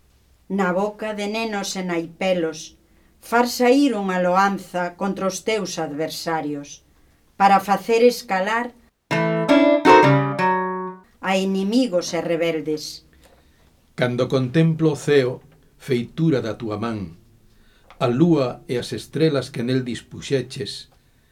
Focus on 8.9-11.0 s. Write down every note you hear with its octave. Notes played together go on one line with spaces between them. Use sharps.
E3 A3
C#4 D4 E4
D#4 F#4 A4 A#4 C5
C#3 G3
F#3